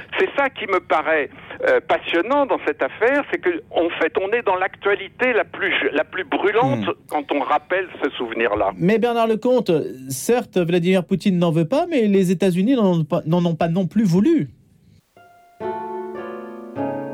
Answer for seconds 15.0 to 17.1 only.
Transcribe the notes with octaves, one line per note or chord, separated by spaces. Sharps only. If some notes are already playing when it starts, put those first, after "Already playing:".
F5
A3 F4 F#4 A4
B3 F4 C#5 D5
C#3 A3 C#4 D#4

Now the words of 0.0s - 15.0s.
C'est ça qui me paraît euh, passionnant dans cette affaire, c'est que en fait on est dans l'actualité la plus la plus brûlante hmm. quand on rappelle ce souvenir-là. Mais Bernard Lecomte, certes Vladimir Poutine n'en veut pas, mais les États-Unis n'en ont pas non plus voulu.